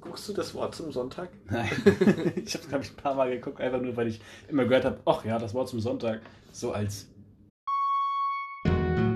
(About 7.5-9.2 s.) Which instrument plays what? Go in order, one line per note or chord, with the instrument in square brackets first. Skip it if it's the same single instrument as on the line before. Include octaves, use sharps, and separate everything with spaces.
[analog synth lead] C#6
[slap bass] E2 D#3 G#3 [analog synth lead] F#4
[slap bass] A2 F#3